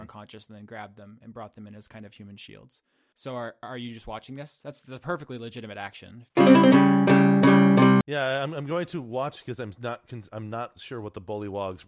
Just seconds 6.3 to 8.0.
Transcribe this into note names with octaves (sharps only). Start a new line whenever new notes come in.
C#3 G3 F4
C4
E4
C4
C#3 G3 C#4
C#3 G3
C#3 G3
C3 G3